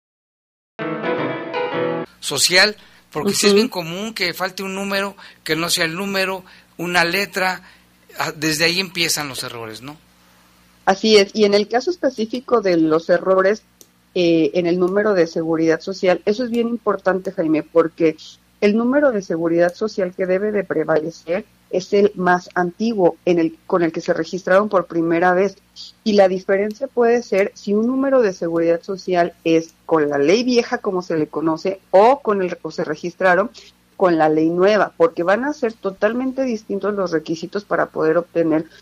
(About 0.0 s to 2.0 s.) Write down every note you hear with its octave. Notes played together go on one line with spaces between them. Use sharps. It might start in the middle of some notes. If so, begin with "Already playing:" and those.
D#3 E3 A3
F#3 B3 C#4 E4 F4 B4
C3 D#3 D4 E4
E4
G#4 A#4 B4
B2 E3 C#4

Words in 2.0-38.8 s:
Social, porque si es bien común que falte un número, que no sea el número, una letra, desde ahí empiezan los errores, ¿no? Así es, y en el caso específico de los errores eh, en el número de seguridad social, eso es bien importante, Jaime, porque el número de seguridad social que debe de prevalecer es el más antiguo en el, con el que se registraron por primera vez. Y la diferencia puede ser si un número de seguridad social es con la ley vieja, como se le conoce, o con el o se registraron con la ley nueva, porque van a ser totalmente distintos los requisitos para poder obtener